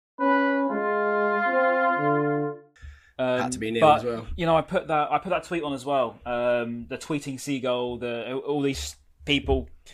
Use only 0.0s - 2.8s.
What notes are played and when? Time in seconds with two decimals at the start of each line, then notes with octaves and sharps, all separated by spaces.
0.20 C#4 B4
0.70 G#3 F4
1.48 C4
1.97 D3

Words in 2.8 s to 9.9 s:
Um, had to be nil but, as well. You know, I put that I put that tweet on as well. Um, the tweeting seagull, the all these people